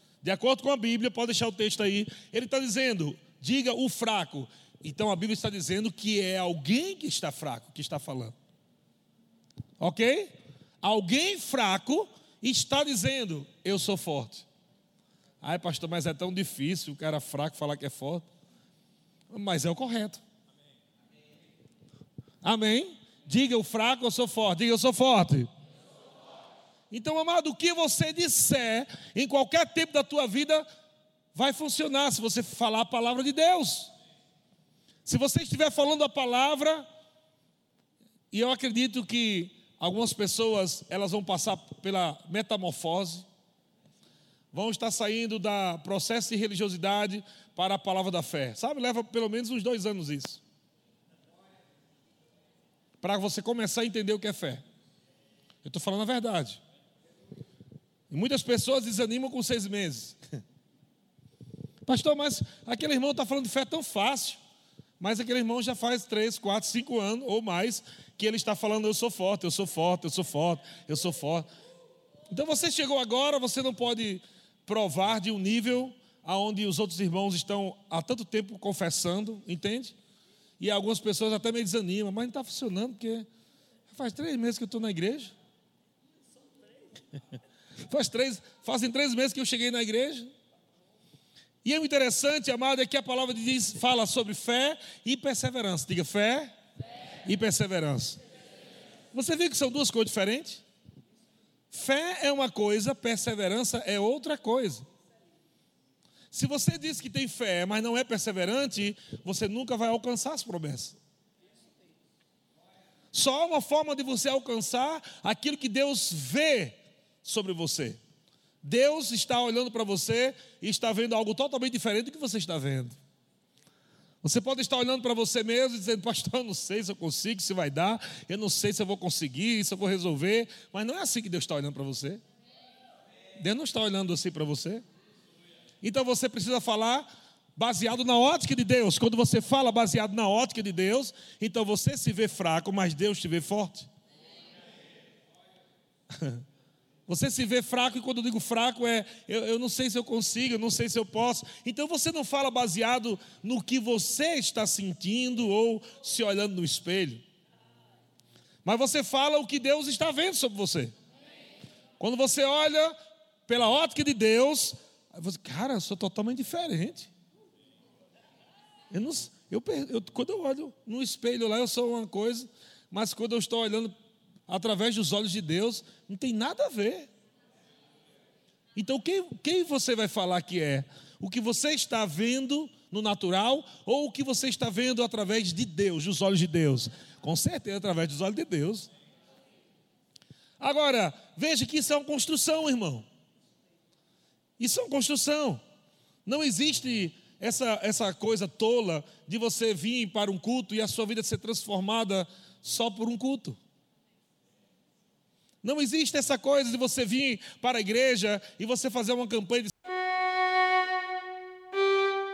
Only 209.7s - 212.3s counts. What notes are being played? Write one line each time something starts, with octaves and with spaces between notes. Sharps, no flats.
F#4
G4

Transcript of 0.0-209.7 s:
de acordo com a Bíblia, pode deixar o texto aí, ele está dizendo, diga o fraco. Então a Bíblia está dizendo que é alguém que está fraco que está falando. Ok? Alguém fraco está dizendo, eu sou forte. Ai, pastor, mas é tão difícil o cara fraco falar que é forte. Mas é o correto. Amém? Diga o fraco, eu sou forte. Diga, eu sou forte. Então, amado, o que você disser em qualquer tempo da tua vida vai funcionar se você falar a palavra de Deus. Se você estiver falando a palavra, e eu acredito que algumas pessoas elas vão passar pela metamorfose, vão estar saindo da processo de religiosidade para a palavra da fé. Sabe, leva pelo menos uns dois anos isso. Para você começar a entender o que é fé. Eu estou falando a verdade. E muitas pessoas desanimam com seis meses. Pastor, mas aquele irmão está falando de fé tão fácil. Mas aquele irmão já faz três, quatro, cinco anos ou mais que ele está falando: eu sou forte, eu sou forte, eu sou forte, eu sou forte. Então você chegou agora, você não pode provar de um nível aonde os outros irmãos estão há tanto tempo confessando, entende? E algumas pessoas até me desanimam, mas não está funcionando porque faz três meses que eu estou na igreja. Faz três, fazem três meses que eu cheguei na igreja. E é interessante, amado, é que a palavra diz, fala sobre fé e perseverança. Diga fé, fé. e perseverança. Você viu que são duas coisas diferentes? Fé é uma coisa, perseverança é outra coisa. Se você diz que tem fé, mas não é perseverante, você nunca vai alcançar as promessas. Só há uma forma de você alcançar aquilo que Deus vê sobre você. Deus está olhando para você e está vendo algo totalmente diferente do que você está vendo. Você pode estar olhando para você mesmo e dizendo, pastor, eu não sei se eu consigo, se vai dar, eu não sei se eu vou conseguir, se eu vou resolver, mas não é assim que Deus está olhando para você. Deus não está olhando assim para você. Então você precisa falar baseado na ótica de Deus. Quando você fala baseado na ótica de Deus, então você se vê fraco, mas Deus te vê forte. Você se vê fraco, e quando eu digo fraco é eu, eu, não sei se eu consigo, eu não sei se eu posso. Então você não fala baseado no que você está sentindo ou se olhando no espelho. Mas você fala o que Deus está vendo sobre você. Quando você olha pela ótica de Deus, você, cara, eu sou totalmente diferente. Eu não, eu, eu, quando eu olho no espelho lá, eu sou uma coisa, mas quando eu estou olhando através dos olhos de Deus, não tem nada a ver. Então, quem, quem você vai falar que é? O que você está vendo no natural ou o que você está vendo através de Deus, dos olhos de Deus? Com certeza, através dos olhos de Deus. Agora, veja que isso é uma construção, irmão. Isso é uma construção. Não existe essa, essa coisa tola de você vir para um culto e a sua vida ser transformada só por um culto. Não existe essa coisa de você vir para a igreja e você fazer uma campanha de